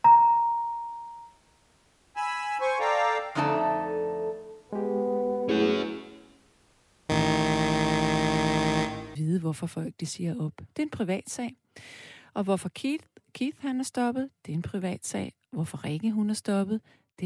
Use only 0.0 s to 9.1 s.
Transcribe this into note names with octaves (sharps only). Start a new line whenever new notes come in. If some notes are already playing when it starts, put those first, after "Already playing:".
A#5
G#5 B5 E6
C5 G#5 C#6
A4 D5 F5 G5 A#5
F2 D3 A3 D#4 D5 A5
G#3 B3 G4
A3 C#4 E4 F#4 G#4
A1 D#3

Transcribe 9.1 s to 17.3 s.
vide, hvorfor folk de siger op. Det er en privat sag. Og hvorfor Keith, Keith han er stoppet, det er en privat sag. Hvorfor Rikke hun er stoppet, det